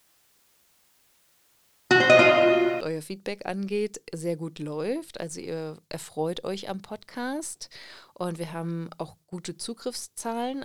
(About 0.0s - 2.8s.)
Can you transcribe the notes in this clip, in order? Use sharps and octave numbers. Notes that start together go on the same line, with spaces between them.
F#4
C5
D#5
F4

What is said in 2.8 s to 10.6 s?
euer Feedback angeht, sehr gut läuft. Also ihr erfreut euch am Podcast und wir haben auch gute Zugriffszahlen.